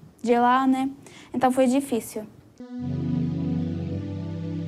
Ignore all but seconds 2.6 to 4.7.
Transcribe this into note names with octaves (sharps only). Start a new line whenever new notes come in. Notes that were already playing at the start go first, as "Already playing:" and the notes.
Already playing: B3
F#2 C#3 E3
G2 E3 D4